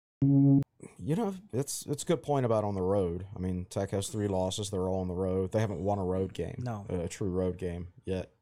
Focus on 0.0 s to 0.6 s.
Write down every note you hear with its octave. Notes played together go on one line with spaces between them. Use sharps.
C#3